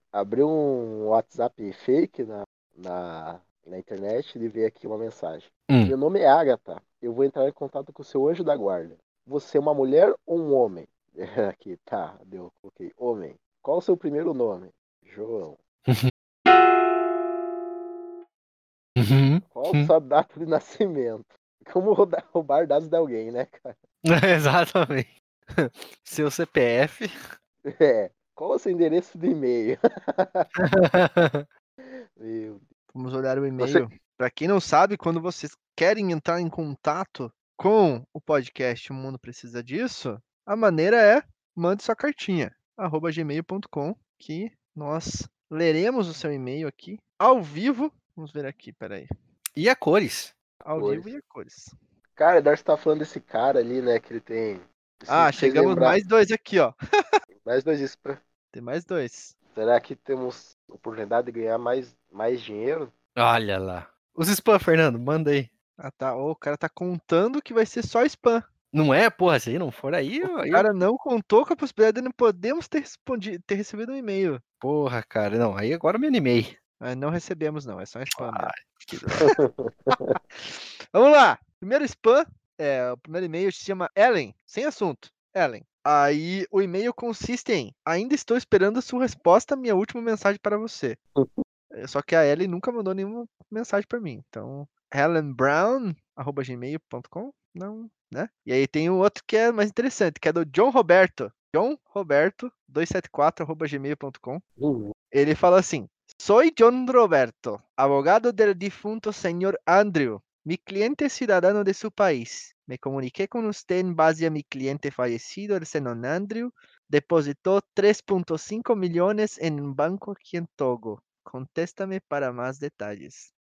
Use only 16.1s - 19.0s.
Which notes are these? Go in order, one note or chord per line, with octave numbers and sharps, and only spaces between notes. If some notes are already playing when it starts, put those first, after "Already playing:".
F4 F#4 G#4 E5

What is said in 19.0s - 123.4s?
Qual a sua data de nascimento? Como roubar- dados de alguém, né, cara? Exatamente. Seu CPF. É. Qual o seu endereço de e-mail? Meu Vamos olhar o Você- e-mail. Pra quem não sabe, quando vocês querem entrar em contato com o podcast O Mundo Precisa Disso, a maneira é mande sua cartinha, arroba gmail.com, que nós leremos o seu e-mail aqui ao vivo. Vamos ver aqui, peraí. E a cores. Ao Cores. vivo e a cores. Cara, Darcy tá falando desse cara ali, né? Que ele tem. Ah, chegamos lembrar- mais dois aqui, ó. Mais dois isso pra... Tem mais dois. Será que temos oportunidade de ganhar mais, mais dinheiro? Olha lá. Os spam, Fernando, manda aí. Ah, tá. Ô, o cara tá contando que vai ser só spam. Não é, porra, se aí não for aí, O aí cara não contou com a possibilidade de não podemos ter, respondido, ter recebido um e-mail. porra, cara, não, aí agora eu me animei. Mas não recebemos, não. É só spam. Ai, que Vamos lá. Primeiro spam, é, o primeiro e-mail se chama Ellen, sem assunto. Ellen. Aí o e-mail consiste em: Ainda estou esperando a sua resposta à minha última mensagem para você. É, Só que a Ellen nunca mandou nenhuma mensagem para mim. Então, helenbrown.gmail.com? Não, né? E aí tem o outro que é mais interessante, que é do John Roberto. John Roberto, 274.gmail.com. Uhum. Ele fala assim: Soy John Roberto, abogado del difunto señor Andrew. Mi cliente es ciudadano de su país. Me comuniqué con usted en base a mi cliente fallecido, el señor Andrew. Depositó 3.5 millones en un banco aquí en Togo. Contéstame para más detalles.